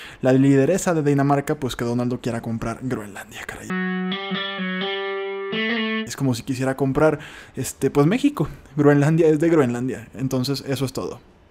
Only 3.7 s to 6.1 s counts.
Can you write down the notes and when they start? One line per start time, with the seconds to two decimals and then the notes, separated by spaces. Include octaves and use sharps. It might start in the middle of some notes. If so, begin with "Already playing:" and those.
Already playing: F#3
4.11 G3
4.30 F#3
4.35 G3
4.58 F#3
4.81 G3
5.52 A3
5.69 A#3
5.76 A3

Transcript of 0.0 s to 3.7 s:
la lideresa de Dinamarca, pues que Donaldo quiera comprar Groenlandia, caray.